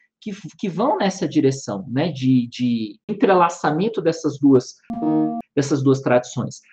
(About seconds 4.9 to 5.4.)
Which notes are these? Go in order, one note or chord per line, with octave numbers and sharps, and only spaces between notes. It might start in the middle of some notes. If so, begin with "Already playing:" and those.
Already playing: A#3
D#3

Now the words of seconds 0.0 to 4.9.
que, que vão nessa direção, né, de, de entrelaçamento dessas duas